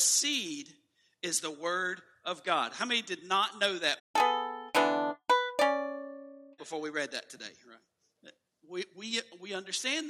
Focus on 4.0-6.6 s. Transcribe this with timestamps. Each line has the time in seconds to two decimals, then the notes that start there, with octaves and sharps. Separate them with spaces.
4.15 B3 G#4 A4
4.75 D3 E3 B3 D4
5.30 B4
5.59 C#4 D5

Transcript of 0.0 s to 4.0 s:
seed is the word of God. How many did not know that